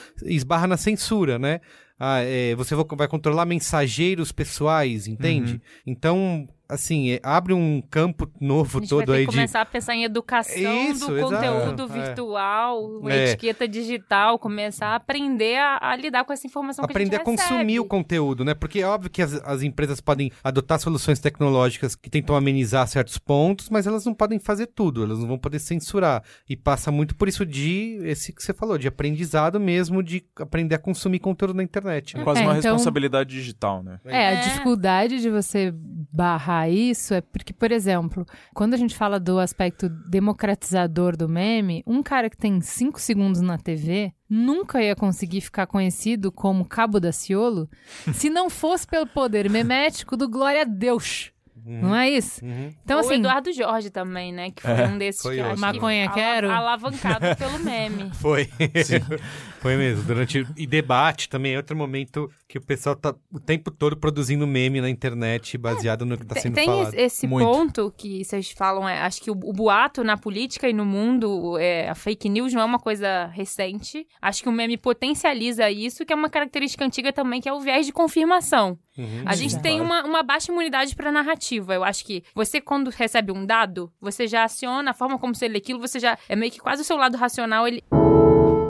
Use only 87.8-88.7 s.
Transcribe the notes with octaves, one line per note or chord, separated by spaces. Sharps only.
E1 D2 C#3 E3 A4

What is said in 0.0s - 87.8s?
esbarra na censura, né? Ah, é, você vo- vai controlar mensageiros pessoais, entende? Então, assim, é, abre um campo novo A gente todo vai ter aí de começar a pensar em educação Isso, do conteúdo É. virtual, É. etiqueta digital, começar a aprender a, a lidar com essa informação aprender que a a consumir o conteúdo, né? Porque é óbvio que as, as empresas podem adotar soluções tecnológicas que tentam amenizar certos pontos, mas elas não podem fazer tudo, elas não vão poder censurar. E passa muito por isso de, esse que você falou, de aprendizado mesmo, de aprender a consumir conteúdo na internet. né? Quase É, uma então- responsabilidade digital, né? É, a É. dificuldade de você barrar isso é porque, por exemplo, quando a gente fala do aspecto democratizador do meme, um cara que tem 5 segundos na TV nunca ia conseguir ficar conhecido como Cabo Daciolo se não fosse pelo poder memético do Glória a Deus. Não é isso? Uhum. Então, o assim, Eduardo Jorge também, né? Que foi É, um desses foi que outro. acho Maconha que quero? ala- alavancado pelo meme. Foi. Foi mesmo. Durante. E debate também é outro momento que o pessoal tá o tempo todo produzindo meme na internet baseado no que tá Tem- sendo Tem falado. esse- esse Muito. ponto que vocês falam, é, acho que o, o boato na política e no mundo, é, a fake news não é uma coisa recente. Acho que o meme potencializa isso, que é uma característica antiga também, que é o viés de confirmação. Uhum. A gente Sim, tem claro. uma, uma baixa imunidade para narrativa. Eu acho que você, quando recebe um dado, você já aciona a forma como você lê aquilo, você já. É meio que quase o seu lado racional, ele,